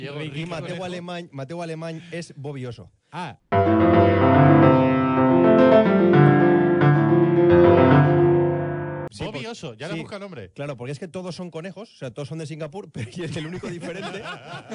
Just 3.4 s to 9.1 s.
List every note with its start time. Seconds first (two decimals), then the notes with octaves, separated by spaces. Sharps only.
3.52 G2
3.66 A2
3.80 F2
3.93 G2
4.21 C3
4.34 D3
4.49 A2
4.62 C3
5.17 C3
5.30 F3
5.44 A3
5.58 C4
5.72 A3
5.85 G3
5.99 F3
6.13 D3
6.26 D3
6.40 F3
6.54 F3
6.67 F3
6.81 D3
6.95 A2
7.09 F3
7.23 F3
7.36 F3
7.50 F2
7.64 G2
7.77 C3
7.91 D3
8.05 F3
8.18 F3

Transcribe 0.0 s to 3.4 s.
llego. y Ricky Mateo, Conejo. Alemán, Mateo Alemán es Bobby Oso. Ah,